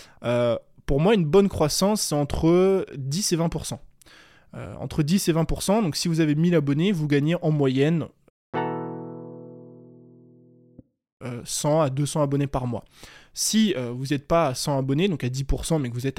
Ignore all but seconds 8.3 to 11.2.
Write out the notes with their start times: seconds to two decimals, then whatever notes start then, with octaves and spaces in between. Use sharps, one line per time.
8.54 B2 E3 A4 F#5 A5 A#5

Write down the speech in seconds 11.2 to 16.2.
100 à 200 abonnés par mois. Si euh, vous n'êtes pas à 100 abonnés, donc à 10%, mais que vous êtes